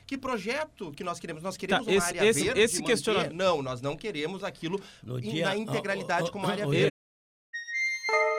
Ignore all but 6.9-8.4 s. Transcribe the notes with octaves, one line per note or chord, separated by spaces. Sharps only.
A#6
C7
A4 D#5